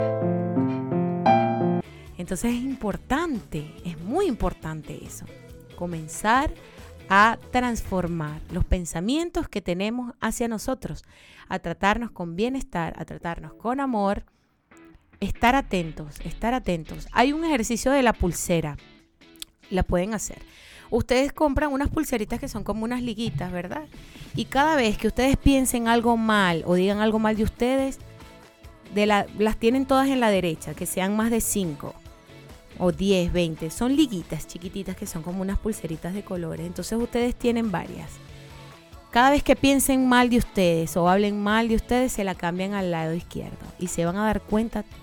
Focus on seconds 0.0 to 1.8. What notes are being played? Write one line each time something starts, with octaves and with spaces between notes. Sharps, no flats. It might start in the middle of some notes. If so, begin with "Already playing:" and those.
Already playing: A2 C5 E5
F3
C3
F3
A#2 E5 G5
F3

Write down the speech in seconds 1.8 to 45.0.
Entonces es importante, es muy importante eso. Comenzar a transformar los pensamientos que tenemos hacia nosotros, a tratarnos con bienestar, a tratarnos con amor, estar atentos, estar atentos. Hay un ejercicio de la pulsera, la pueden hacer. Ustedes compran unas pulseritas que son como unas liguitas, ¿verdad? Y cada vez que ustedes piensen algo mal o digan algo mal de ustedes, de las tienen todas en la derecha, que sean más de 5 o 10, 20. Son liguitas chiquititas que son como unas pulseritas de colores. Entonces ustedes tienen varias. Cada vez que piensen mal de ustedes o hablen mal de ustedes, se la cambian al lado izquierdo y se van a dar cuenta